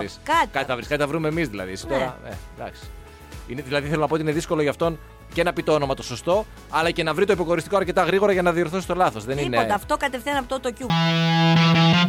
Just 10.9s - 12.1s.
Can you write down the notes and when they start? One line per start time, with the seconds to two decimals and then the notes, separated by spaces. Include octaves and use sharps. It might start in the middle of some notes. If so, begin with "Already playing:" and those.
Already playing: E3
11.56 E3
11.75 E3
11.93 F3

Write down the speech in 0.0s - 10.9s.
βρεις. Κάτι. Κάτι θα βρεις. Κάτι θα βρούμε εμείς δηλαδή. Εσύ Ναι. τώρα. Ε, εντάξει. Είναι, δηλαδή θέλω να πω ότι είναι δύσκολο για αυτόν και να πει το όνομα το σωστό, αλλά και να βρει το υποκοριστικό αρκετά γρήγορα για να διορθώσει το λάθος. Δεν Τίποτα, είναι αυτό κατευθείαν από το το Q.